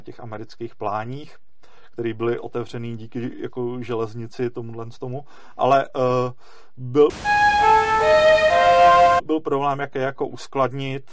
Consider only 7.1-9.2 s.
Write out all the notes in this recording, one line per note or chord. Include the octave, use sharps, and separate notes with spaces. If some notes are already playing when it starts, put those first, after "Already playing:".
G#5
A4
D#5
C5 F5